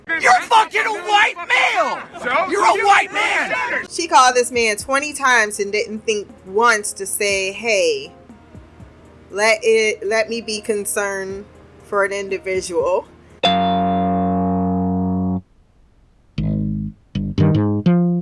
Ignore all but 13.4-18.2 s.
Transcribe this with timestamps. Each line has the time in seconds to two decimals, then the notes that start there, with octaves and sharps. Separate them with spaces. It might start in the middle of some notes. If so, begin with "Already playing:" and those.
13.45 F#2 F5
16.38 G#1
17.15 G1
17.38 G2 D#3
17.55 G#2
17.86 F3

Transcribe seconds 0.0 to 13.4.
You're fucking a white male! So? You're a white man! She called this man 20 times and didn't think once to say, hey, let it let me be concerned for an individual.